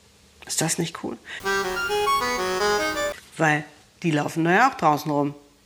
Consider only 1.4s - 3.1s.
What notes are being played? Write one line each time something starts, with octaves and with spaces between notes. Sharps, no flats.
G3
F#3
F6
G#4
C#6
B3
F#3
G#3
D#4
D5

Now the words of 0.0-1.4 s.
Ist das nicht cool?